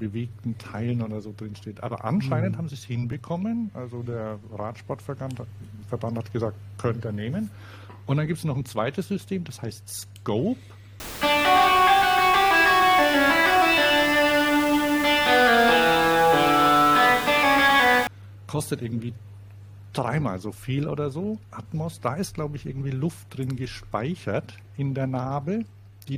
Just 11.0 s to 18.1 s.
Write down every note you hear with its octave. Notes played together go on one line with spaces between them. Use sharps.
D4
F#4
G4
F#4
G4
F#4
F#4
G4
E4
F#4
F#4
D4
C#4
E4
F#4
E4
D4
D4
B3
A#3
E3
D3
B3
D4
C#4
C#4
C#4
B3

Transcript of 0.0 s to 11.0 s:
bewegten Teilen oder so drin steht. Aber anscheinend Mhm. haben sie es hinbekommen. Also der Radsportverband Verband hat gesagt, könnt ihr nehmen. Und dann gibt es noch ein zweites System, das heißt Scope,